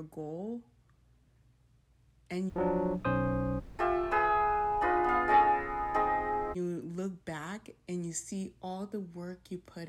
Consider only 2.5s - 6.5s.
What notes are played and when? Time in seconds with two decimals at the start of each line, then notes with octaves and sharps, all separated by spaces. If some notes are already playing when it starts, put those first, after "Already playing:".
2.56 F3 F#3 D4
3.05 B1 C#4 C5 D#6
3.79 A3 F4 G4 E5
4.11 G#4 B4 E6
4.81 D4 D#4 F4 B4
5.04 B3 F5
5.28 G#3 C#4 D#4 A4
5.94 G#3 C4 D#4